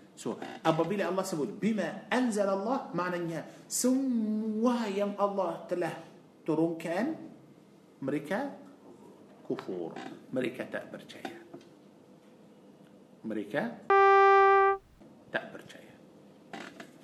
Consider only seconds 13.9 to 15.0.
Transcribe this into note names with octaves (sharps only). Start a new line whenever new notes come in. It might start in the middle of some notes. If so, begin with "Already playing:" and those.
Already playing: G4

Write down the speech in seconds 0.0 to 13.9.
So, apabila Allah sebut bima anzal Allah, maknanya semua yang Allah telah turunkan mereka kufur. Mereka tak percaya. Mereka